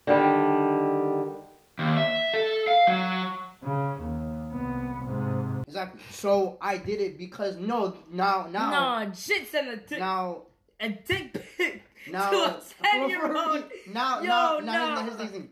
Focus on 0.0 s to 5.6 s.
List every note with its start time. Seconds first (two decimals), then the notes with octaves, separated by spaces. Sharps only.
0.07 D3 D#3 G3
1.79 D#2
1.97 E5
2.34 A4
2.68 F5
2.87 F#3
3.63 C#3
4.00 D#2
4.52 C2 B3
5.04 G#2 C3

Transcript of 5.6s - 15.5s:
exactly. So I did it because no, now now No, shit send a dick, now a dick pic now to a ten year old. now Yo, now no, now here's the thing.